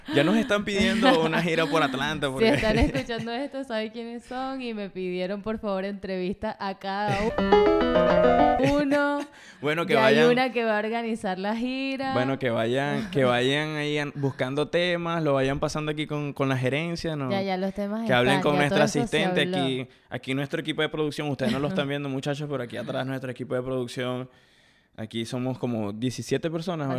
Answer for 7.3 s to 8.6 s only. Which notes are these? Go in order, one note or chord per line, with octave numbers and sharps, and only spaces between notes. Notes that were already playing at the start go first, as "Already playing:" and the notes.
Already playing: D5
G3
G#4
E4
B3
F3 D#5
F3 D5
D#5
B3 F5
D4 F#5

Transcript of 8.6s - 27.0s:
uno. bueno, que ya vayan... hay una que va a organizar la gira. Bueno, que vayan, que vayan ahí an- buscando temas, lo vayan pasando aquí con, con la gerencia, ¿no? ya, ya los temas Que hablen están, con nuestra asistente aquí. Aquí nuestro equipo de producción, ustedes no lo están viendo muchachos, pero aquí atrás nuestro equipo de producción. Aquí somos como 17 personas.